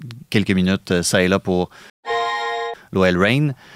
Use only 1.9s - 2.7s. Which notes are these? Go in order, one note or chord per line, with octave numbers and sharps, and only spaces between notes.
A#4 F5 G#5 C6 A#6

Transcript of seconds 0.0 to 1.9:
quelques minutes, ça et là, pour